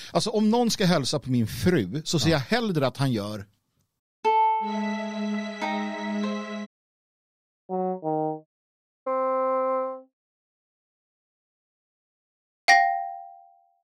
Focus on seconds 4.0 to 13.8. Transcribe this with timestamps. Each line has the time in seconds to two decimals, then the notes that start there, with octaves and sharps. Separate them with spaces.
4.25 A4
4.59 G#3 E5 B6
5.62 D#4 G5 A#5
6.23 C5
7.70 F#3
8.04 D#3
9.07 C4
12.68 F5 G5 A#6